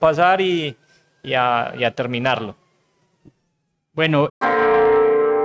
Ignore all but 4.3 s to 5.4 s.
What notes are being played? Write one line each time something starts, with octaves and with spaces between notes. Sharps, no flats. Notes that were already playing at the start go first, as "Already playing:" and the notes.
D3 A#3 C4 G4